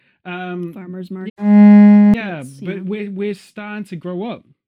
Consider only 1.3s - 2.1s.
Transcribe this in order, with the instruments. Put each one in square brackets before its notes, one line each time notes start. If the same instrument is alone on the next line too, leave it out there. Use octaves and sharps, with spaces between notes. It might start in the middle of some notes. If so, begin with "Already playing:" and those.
[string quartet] G#3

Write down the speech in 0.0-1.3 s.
Um, Farmers markets.